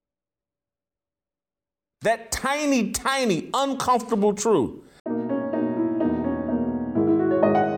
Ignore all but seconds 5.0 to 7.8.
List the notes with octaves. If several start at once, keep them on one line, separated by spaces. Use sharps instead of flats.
B2 A#3 D#4
C#4
B2 A#3 D#4
E4
E2 B2 A#3 D#4
C#4
E2 B2 A#3 D#4
G#2 D#3 G#3 E4
E4
F#4
C#5
G#2 D#3 G#3 D#5
F#5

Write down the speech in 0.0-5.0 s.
That tiny, tiny, uncomfortable truth.